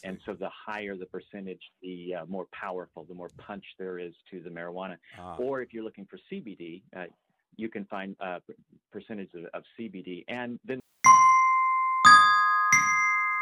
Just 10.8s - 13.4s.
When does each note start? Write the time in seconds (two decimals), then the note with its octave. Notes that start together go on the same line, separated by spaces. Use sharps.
11.04 C6 C7
12.05 D#6 G#6
12.73 C7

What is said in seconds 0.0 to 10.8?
and so the higher the percentage, the uh, more powerful, the more punch there is to the marijuana. Ah. Or if you're looking for CBD, uh, you can find uh, percentage of, of CBD, and then